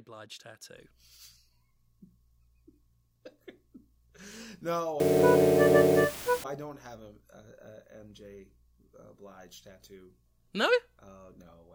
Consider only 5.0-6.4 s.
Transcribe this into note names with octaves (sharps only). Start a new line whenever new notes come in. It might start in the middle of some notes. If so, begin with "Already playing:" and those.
Already playing: F#2 D3
B4
D5
D5
D5
B4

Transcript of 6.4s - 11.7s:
I don't have a, a, a MJ uh, Blige tattoo. No? Uh, no,